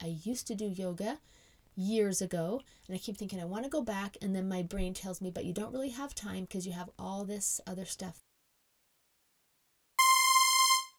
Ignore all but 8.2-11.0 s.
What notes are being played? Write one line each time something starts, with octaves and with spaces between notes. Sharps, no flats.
C6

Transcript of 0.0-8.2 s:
I used to do yoga years ago and I keep thinking I want to go back and then my brain tells me but you don't really have time because you have all this other stuff